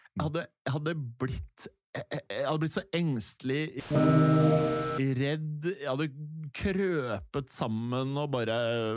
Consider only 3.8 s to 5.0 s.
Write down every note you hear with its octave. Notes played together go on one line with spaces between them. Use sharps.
D3
C3 D#3
A#3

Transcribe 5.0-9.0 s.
redd, jeg hadde krøpet sammen og bare